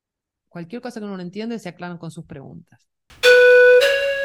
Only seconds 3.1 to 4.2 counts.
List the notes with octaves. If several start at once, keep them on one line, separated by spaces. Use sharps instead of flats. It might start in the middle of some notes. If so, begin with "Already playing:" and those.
B4
C#5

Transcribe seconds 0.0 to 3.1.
Cualquier cosa que uno no entiende se aclaran con sus preguntas.